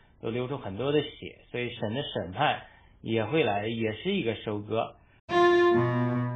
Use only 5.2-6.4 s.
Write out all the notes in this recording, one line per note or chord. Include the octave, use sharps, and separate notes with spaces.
F4
B2